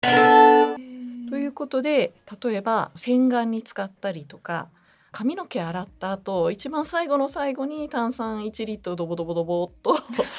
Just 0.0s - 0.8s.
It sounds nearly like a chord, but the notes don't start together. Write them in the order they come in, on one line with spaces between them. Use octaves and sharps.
B3 D4 A#4 A4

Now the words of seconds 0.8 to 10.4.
ということで例えば洗顔に使ったりとか 髪の毛洗った後一番最後の最後に炭酸1リットルドボドボドボっと